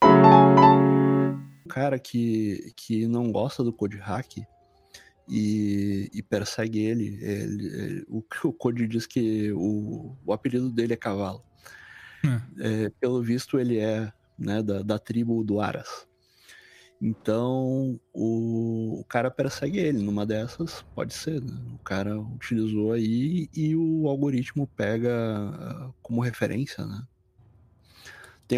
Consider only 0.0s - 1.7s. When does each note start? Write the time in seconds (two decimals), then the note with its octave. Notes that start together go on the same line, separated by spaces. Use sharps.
0.02 C#3 F#3 A3 C#4 B5
0.24 A5
0.32 G#5
0.57 B5
0.62 A5